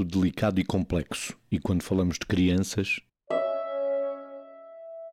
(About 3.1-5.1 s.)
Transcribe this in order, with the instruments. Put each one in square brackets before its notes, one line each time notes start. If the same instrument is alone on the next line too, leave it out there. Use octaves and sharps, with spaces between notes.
[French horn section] C#4 C#5 [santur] E5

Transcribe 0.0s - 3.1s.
delicado e complexo. E quando falamos de crianças.